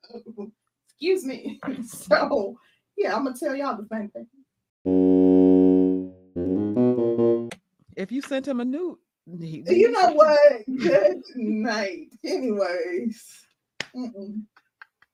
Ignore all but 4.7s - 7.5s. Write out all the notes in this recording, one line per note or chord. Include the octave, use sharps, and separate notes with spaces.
F#2
F2
F#2
G#2
B2
A#2
A#2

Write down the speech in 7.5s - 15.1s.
If you sent him a nude, he- You know what? Good night. Anyways. Mm-mm.